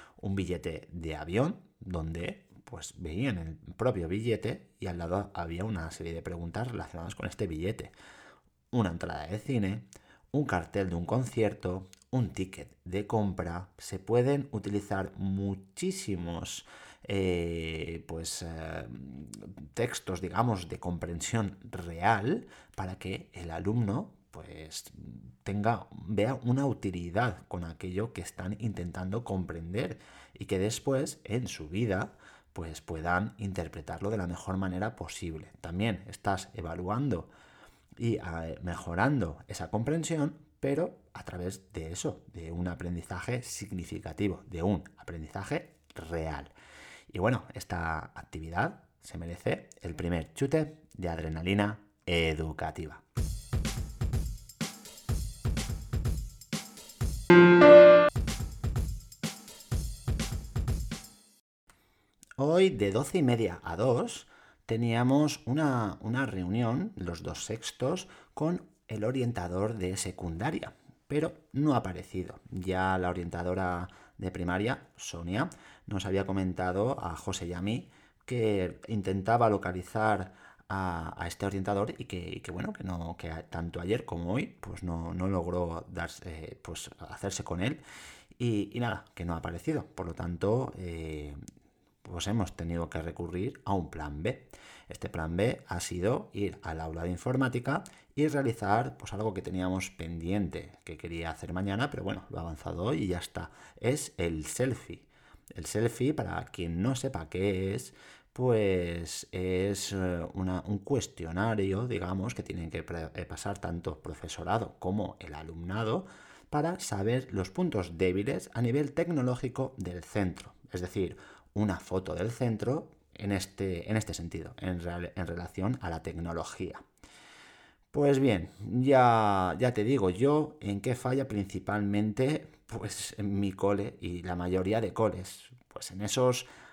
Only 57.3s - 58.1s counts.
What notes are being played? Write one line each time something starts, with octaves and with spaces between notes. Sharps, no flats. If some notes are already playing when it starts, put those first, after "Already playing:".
Already playing: F3
D4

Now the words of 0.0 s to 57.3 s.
un billete de avión, donde pues veían el propio billete y al lado había una serie de preguntas relacionadas con este billete. Una entrada de cine, un cartel de un concierto, un ticket de compra. Se pueden utilizar muchísimos eh, pues, eh, textos, digamos, de comprensión real para que el alumno pues tenga, vea una utilidad con aquello que están intentando comprender y que después en su vida pues puedan interpretarlo de la mejor manera posible. También estás evaluando y mejorando esa comprensión, pero a través de eso, de un aprendizaje significativo, de un aprendizaje real. Y bueno, esta actividad se merece el primer chute de adrenalina educativa.